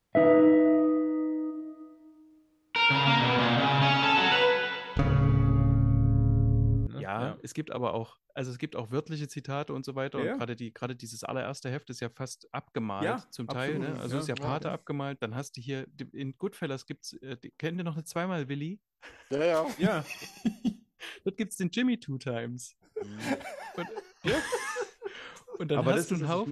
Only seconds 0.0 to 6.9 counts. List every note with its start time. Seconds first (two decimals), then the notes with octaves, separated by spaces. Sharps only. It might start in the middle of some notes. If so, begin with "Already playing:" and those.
0.15 D#4 B4 E5
2.76 A#4
2.90 C#3
3.06 A#3
3.20 B2
3.38 A#2
3.58 C#3
3.82 C#4
4.02 A4
4.17 F#3
4.32 B4
4.97 D1 C#3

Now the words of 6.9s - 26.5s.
Ne? Ja, ja, es gibt aber auch, also es gibt auch wörtliche Zitate und so weiter. Ja. Und gerade die, gerade dieses allererste Heft ist ja fast abgemalt ja, zum Teil. Absolut. Ne? Also ist ja Pate abgemalt. Dann hast du hier, in Goodfellas gibt's, äh, kennt ihr noch eine zweimal Willi? Ja, ja. ja. Dort gibt es den Jimmy Two Times. Und, ja. Und dann Aber hast das du einen ist, Haufen.